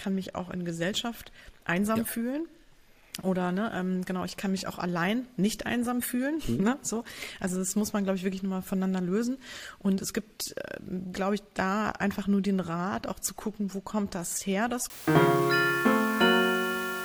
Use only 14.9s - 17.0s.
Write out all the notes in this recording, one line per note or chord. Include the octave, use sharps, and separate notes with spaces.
D#3
C#3 F3 C#6
F6 A6 D#7 F#7
A3 C4 C#6
F#3 A#3 F6 A6 D#7 F#7